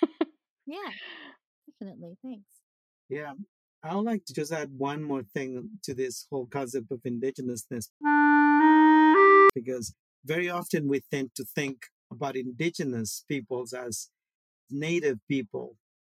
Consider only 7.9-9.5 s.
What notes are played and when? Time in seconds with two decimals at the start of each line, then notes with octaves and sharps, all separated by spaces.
8.04 D4
8.60 D#4
9.15 G4